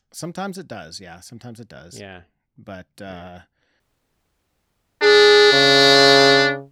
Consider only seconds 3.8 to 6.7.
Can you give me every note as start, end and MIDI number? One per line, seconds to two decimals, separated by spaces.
5.02 6.52 62
5.02 5.48 68
5.52 6.63 49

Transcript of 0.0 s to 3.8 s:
Sometimes it does, yeah. Sometimes it does. Yeah. But uh,